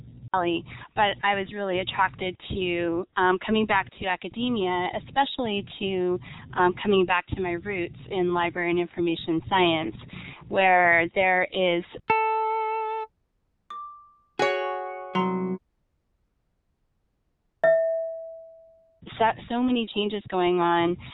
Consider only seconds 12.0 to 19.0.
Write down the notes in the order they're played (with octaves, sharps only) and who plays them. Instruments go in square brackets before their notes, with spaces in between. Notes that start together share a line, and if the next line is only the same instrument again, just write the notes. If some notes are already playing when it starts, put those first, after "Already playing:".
[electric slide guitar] A4
[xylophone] D6
[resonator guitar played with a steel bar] F#4 C#5 [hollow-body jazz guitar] G#4 [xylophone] F#5 G#5
[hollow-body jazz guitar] C2 F#3 [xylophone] A#5 C6 F7
[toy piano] E5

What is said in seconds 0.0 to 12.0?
But I was really attracted to um, coming back to academia, especially to um, coming back to my roots in library and information science, where there is